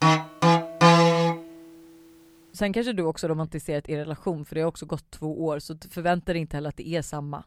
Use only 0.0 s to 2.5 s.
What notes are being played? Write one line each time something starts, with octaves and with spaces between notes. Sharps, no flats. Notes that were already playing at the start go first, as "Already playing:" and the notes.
D#3
E3
E3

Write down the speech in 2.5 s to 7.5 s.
sen kanske du också romantiserat er relation för det har också gått två år så förvänta dig inte heller att det är samma.